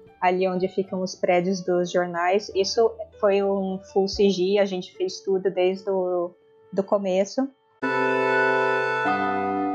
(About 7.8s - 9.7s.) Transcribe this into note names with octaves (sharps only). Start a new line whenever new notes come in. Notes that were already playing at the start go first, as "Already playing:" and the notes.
C3 A4 B4 A5
G2 F5 F#5 D#6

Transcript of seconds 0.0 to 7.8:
ali onde ficam os prédios dos jornais. Isso foi um full CG, a gente fez tudo desde o do começo.